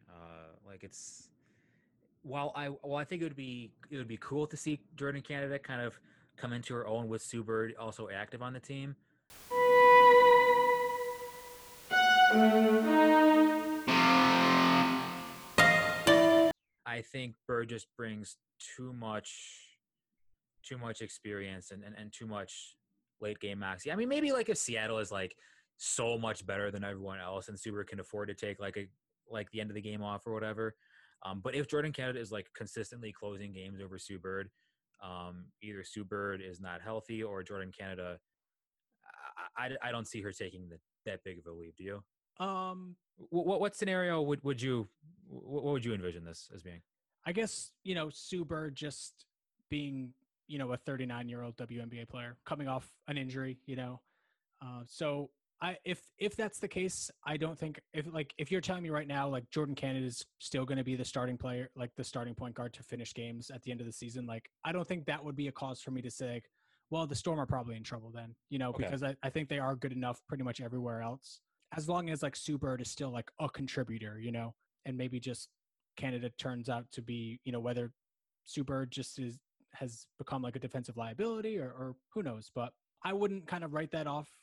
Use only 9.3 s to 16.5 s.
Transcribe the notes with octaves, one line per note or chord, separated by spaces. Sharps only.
B4 B5
F#5
A3
D#4
C3 F3
D#5 F5
E4 D5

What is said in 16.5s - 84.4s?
I think Bird just brings too much, too much experience and, and, and too much late game maxi. I mean, maybe like if Seattle is like so much better than everyone else, and Super can afford to take like a like the end of the game off or whatever. Um, but if Jordin Canada is like consistently closing games over Sue Bird, um, either Sue Bird is not healthy or Jordin Canada, I, I, I don't see her taking the, that big of a leap. Do you? Um, what what scenario would would you what would you envision this as being? I guess you know Sue Bird just being you know a 39 year old WNBA player coming off an injury, you know, uh, so I if if that's the case, I don't think if like if you're telling me right now like Jordin Canada is still going to be the starting player, like the starting point guard to finish games at the end of the season, like I don't think that would be a cause for me to say, well, the Storm are probably in trouble then, you know, okay. because I, I think they are good enough pretty much everywhere else. As long as like Sue Bird is still like a contributor, you know, and maybe just Canada turns out to be, you know, whether Bird just is has become like a defensive liability or, or who knows, but I wouldn't kind of write that off.